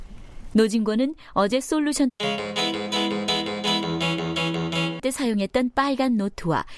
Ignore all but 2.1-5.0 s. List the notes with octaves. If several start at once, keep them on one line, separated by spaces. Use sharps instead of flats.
C#3 G#3
G#2
G#3 B3 E4 B4
G#2
G#3 B3 E4 B4
G#2
G#3 B3 E4 B4
G#2
G#3 B3 E4 B4
E2
E3 C#4
E2
E3 C#4
E2
E3 C#4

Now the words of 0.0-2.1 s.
노진권은 어제 솔루션